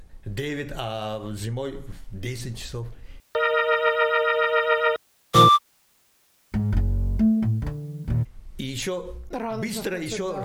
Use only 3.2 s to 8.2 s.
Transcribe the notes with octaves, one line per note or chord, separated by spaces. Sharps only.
A#4 D#5
A#2 D#3 F3 D6
G#2
F#1 C#3
A3
A2
D3 E3
D#2 A#2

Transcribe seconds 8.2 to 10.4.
И еще рано быстро, заходит, еще да.